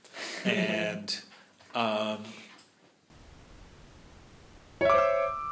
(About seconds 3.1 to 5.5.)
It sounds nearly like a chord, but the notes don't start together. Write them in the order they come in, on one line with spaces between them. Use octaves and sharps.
C#5 E5 D6 C5 E6